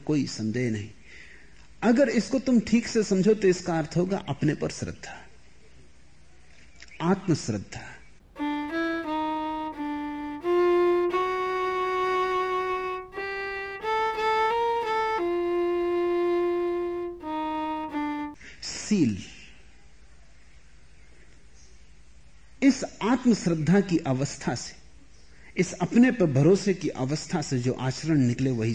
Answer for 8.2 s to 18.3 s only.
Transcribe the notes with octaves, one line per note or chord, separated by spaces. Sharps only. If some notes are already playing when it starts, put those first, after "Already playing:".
D4
E4
D#4
D4
F4
F#4
G4
A4
A4
A#4
A4
F4
D#4
D4